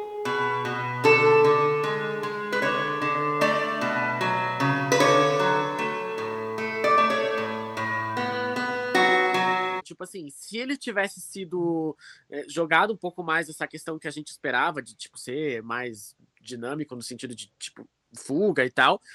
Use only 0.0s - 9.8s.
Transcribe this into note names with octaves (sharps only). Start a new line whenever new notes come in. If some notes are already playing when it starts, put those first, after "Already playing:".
Already playing: G#4
B2
B2
D3 A4
D3
G#3
G#3
B4
D3 C#5
D3
A3 D5
B2
F#3
C#3
B4
D3 C#5
F#3
A3
A2
A3
D5
A3
C#5
A2
A2
B3
B3
F#3 F#4
F#3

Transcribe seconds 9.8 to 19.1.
Tipo assim, se ele tivesse sido é, jogado um pouco mais essa questão que a gente esperava, de tipo ser mais dinâmico no sentido de tipo fuga e tal,